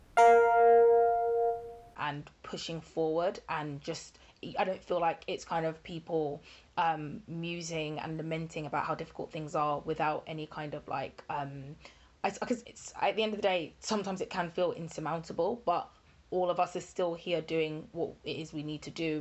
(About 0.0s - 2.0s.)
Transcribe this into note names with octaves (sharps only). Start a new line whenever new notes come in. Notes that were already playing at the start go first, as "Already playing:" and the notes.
A#4 F5